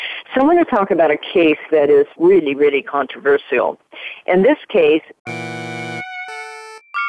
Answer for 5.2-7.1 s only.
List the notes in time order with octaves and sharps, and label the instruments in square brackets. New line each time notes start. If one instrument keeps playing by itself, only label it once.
[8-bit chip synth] A#2 E3 [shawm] F#5 [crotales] D7
[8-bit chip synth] A4
[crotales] D6 F6 C#7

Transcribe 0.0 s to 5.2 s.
So I'm going to talk about a case that is really, really controversial. In this case,